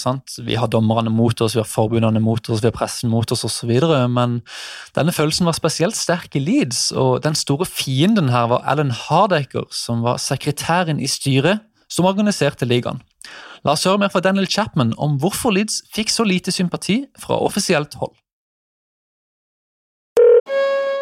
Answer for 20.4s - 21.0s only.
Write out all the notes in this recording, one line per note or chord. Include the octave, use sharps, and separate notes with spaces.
C#5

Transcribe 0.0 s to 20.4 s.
sant? Vi har dommerne mot oss, vi har forbundene mot oss, vi har pressen mot oss osv. Men denne følelsen var spesielt sterk i Leeds, og den store fienden her var Alan Hardaker, som var sekretæren i styret som organiserte ligaen. La oss høre mer fra Daniel Chapman om hvorfor Leeds fikk så lite sympati fra offisielt hold.